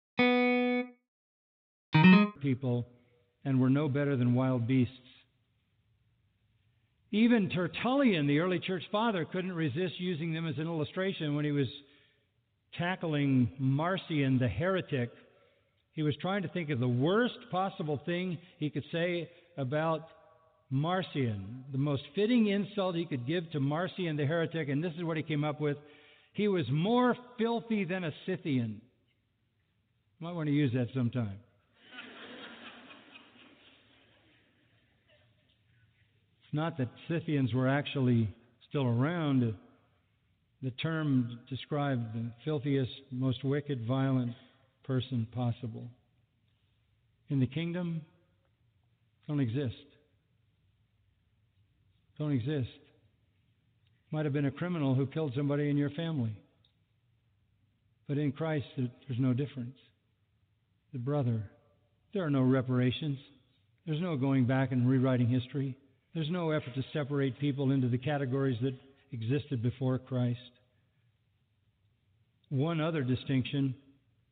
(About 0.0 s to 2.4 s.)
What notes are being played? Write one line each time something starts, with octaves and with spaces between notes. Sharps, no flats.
B3
D#3
F#3
G#3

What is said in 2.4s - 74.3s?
people and were no better than wild beasts. Even Tertullian, the early church father, couldn't resist using them as an illustration when he was tackling Marcion the heretic. He was trying to think of the worst possible thing he could say about Marcion, the most fitting insult he could give to Marcion the heretic, and this is what he came up with. He was more filthy than a Scythian. Might want to use that sometime. Not that Scythians were actually still around, the term described the filthiest, most wicked, violent person possible. In the kingdom, don't exist. Don't exist. Might have been a criminal who killed somebody in your family. But in Christ, there's no difference. The brother, there are no reparations. There's no going back and rewriting history. There's no effort to separate people into the categories that existed before Christ. One other distinction